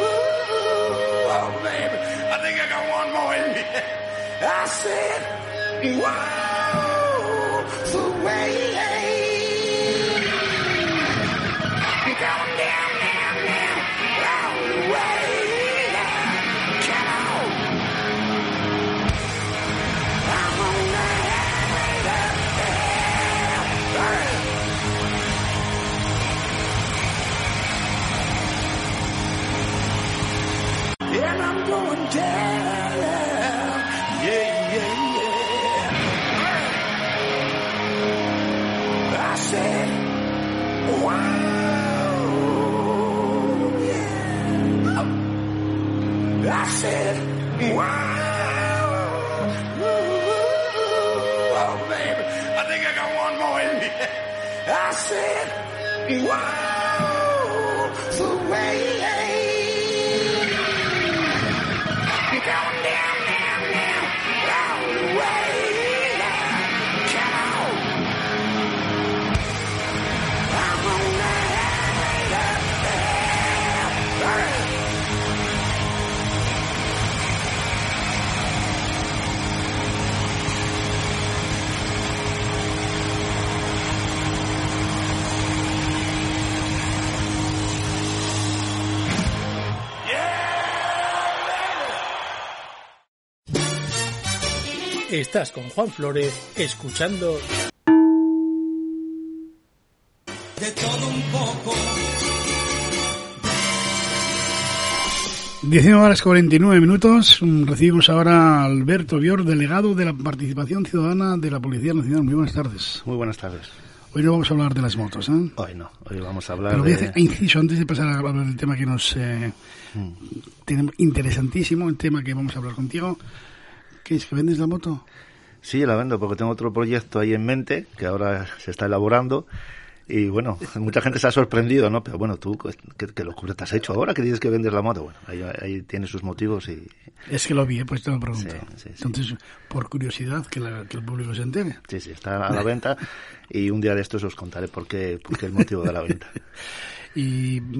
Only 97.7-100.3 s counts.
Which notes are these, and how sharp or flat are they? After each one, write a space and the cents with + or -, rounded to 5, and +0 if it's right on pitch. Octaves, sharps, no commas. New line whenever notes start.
E4 -45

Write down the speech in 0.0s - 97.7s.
I think I got one more in me. I said, Wow, the way said, wow. Oh, baby, I think I got one more in me. I said, wow. Estás con Juan Flores escuchando